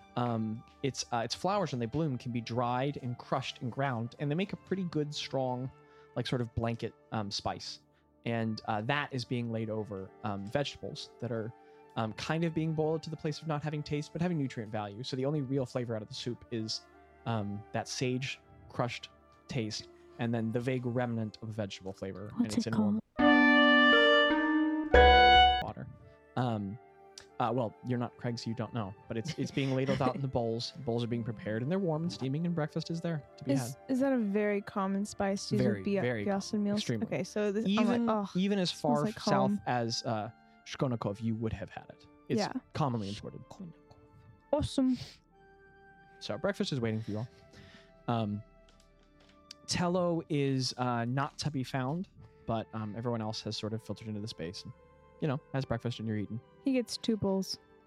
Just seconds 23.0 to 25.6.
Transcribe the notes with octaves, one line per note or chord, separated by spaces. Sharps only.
B3 D4 D5
A#4
D#4
C#2 B4 F#5 G#6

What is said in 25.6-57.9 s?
water. Um, uh, well, you're not Craig, so you don't know, but it's it's being ladled out in the bowls. Bowls are being prepared, and they're warm and steaming, and breakfast is there to be had. Is, is that a very common spice to use Very, with Bia- very meals? extremely. Okay, so this, Even I'm like, oh, even as far like south home. as uh, Shkonakov, you would have had it. It's Yeah. commonly imported. awesome. So breakfast is waiting for you all. Um, Tello is uh, not to be found, but um, everyone else has sort of filtered into the space. And, you know, has breakfast and you're eating. He gets two bowls,